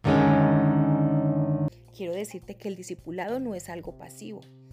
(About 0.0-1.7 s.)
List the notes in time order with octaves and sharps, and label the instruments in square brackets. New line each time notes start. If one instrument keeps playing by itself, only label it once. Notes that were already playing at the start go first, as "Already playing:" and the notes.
[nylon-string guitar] F#2 D3 D#3 G3 G#3 C#4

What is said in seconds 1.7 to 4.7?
quiero decirte que el discipulado no es algo pasivo